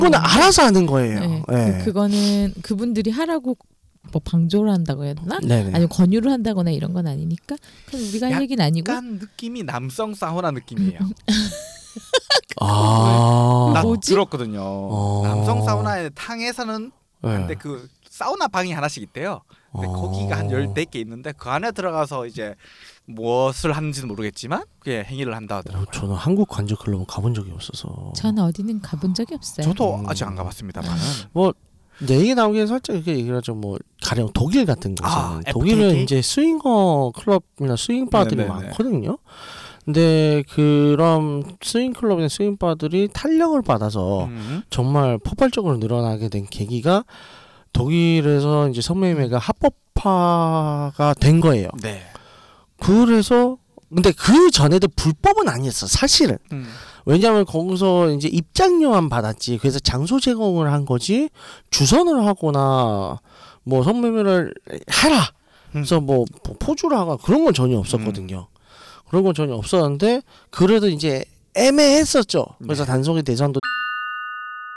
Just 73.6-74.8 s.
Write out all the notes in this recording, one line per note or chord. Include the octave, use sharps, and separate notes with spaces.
D#6 F#6 A6 F7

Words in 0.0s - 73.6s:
거는 하는 알아서 하는 거예요. 네. 네. 그, 그거는 그분들이 하라고 뭐 방조를 한다고 해야 되나? 네네. 아니면 권유를 한다거나 이런 건 아니니까 그건 우리가 할 얘기는 아니고 약간 느낌이 남성 사우나 느낌이에요. 아. 나 뭐지? 들었거든요. 어. 남성 사우나의 탕에서는 네. 근데 그 사우나 방이 하나씩 있대요. 근데 어. 거기가 한 14개 있는데 그 안에 들어가서 이제 무엇을 하는지는 모르겠지만 그게 행위를 한다 어, 하더라고요. 저는 한국 관저 클럽은 가본 적이 없어서. 저는 어디는 가본 적이 없어요. 저도 음. 아직 안 가봤습니다만은 뭐내 얘기 나오기 전에 살짝 이렇게 얘기를 하죠. 뭐 가령 독일 같은 곳은 아, 독일은 FKK? 이제 스윙어 클럽이나 스윙 바들이 네네네. 많거든요. 근데 그런 스윙 클럽이나 스윙 바들이 탄력을 받아서 음. 정말 폭발적으로 늘어나게 된 계기가 독일에서 이제 성매매가 합법화가 된 거예요. 네. 그래서 근데 그 전에도 불법은 아니었어 사실은. 음. 왜냐하면 거기서 이제 입장료만 받았지. 그래서 장소 제공을 한 거지. 주선을 하거나 뭐 성매매를 해라. 그래서 뭐 포주를 하거나 그런 건 전혀 없었거든요. 그런 건 전혀 없었는데 그래도 이제 애매했었죠. 그래서 네. 단속이 대상도